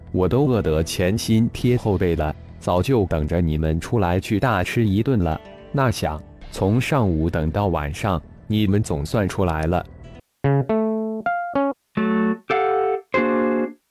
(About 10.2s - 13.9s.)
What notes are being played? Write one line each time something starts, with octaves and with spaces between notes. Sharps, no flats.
C#3
A3
F5
C#4
F#3 A3
G4 A4 F5 F#5
A#3 D4 F#4 G#4 C5